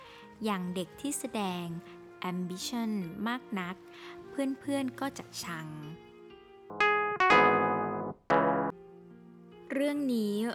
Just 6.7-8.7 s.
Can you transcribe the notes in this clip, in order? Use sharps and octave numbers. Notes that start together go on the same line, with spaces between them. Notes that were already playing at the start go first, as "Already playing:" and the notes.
Already playing: G#2 E3
G#4
F#4
G#1 G#2 E3 B3 G#4
C#2 C#3 E3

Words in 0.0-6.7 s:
อย่างเด็กที่แสดง ambition มากนักเพื่อนๆก็จะชัง